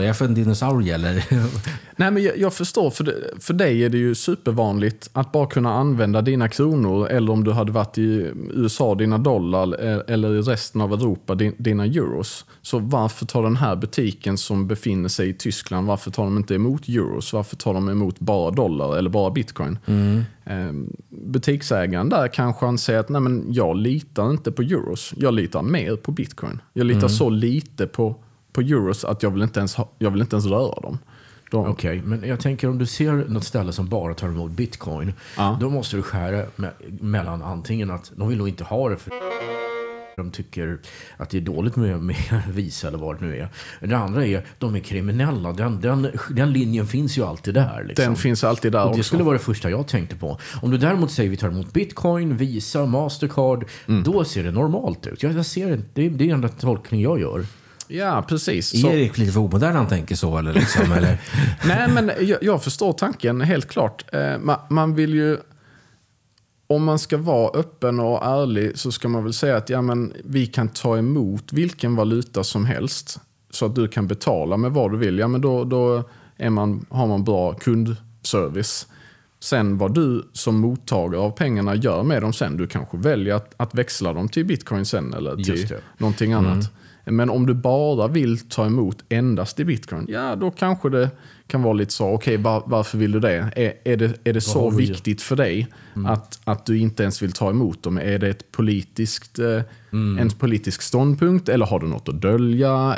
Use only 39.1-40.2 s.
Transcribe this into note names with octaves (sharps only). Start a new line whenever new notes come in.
B3
F#3
A#3
A#2
A#3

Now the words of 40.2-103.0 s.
de tycker att det är dåligt med, med Visa eller vad det nu är. Det andra är de är kriminella. Den, den, den linjen finns ju alltid där. Liksom. Den finns alltid där Och det också. skulle vara det första jag tänkte på. Om du däremot säger vi tar emot bitcoin, Visa, Mastercard. Mm. Då ser det normalt ut. Jag, jag ser, det, det är den enda tolkning jag gör. Ja, precis. Är Så, Erik lite för omodern han tänker så? Eller liksom, eller? nej, men jag, jag förstår tanken helt klart. Eh, man, man vill ju... Om man ska vara öppen och ärlig så ska man väl säga att ja, men vi kan ta emot vilken valuta som helst. Så att du kan betala med vad du vill. Ja, men då, då är man, har man bra kundservice. Sen vad du som mottagare av pengarna gör med dem sen. Du kanske väljer att, att växla dem till bitcoin sen eller till någonting annat. Men om du bara vill ta emot endast i bitcoin, ja då kanske det kan vara lite så, okej var, varför vill du det? Är, är det, är det så viktigt för dig att, att du inte ens vill ta emot dem? Är det ett politiskt, eh, en politisk ståndpunkt eller har du något att dölja?